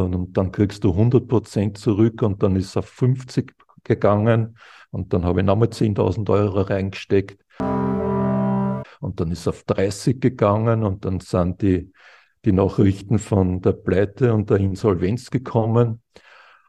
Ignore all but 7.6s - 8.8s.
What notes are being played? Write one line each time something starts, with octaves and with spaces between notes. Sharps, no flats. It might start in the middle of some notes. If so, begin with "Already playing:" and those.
Already playing: F2 C3 G3
F2 C3 G3
G3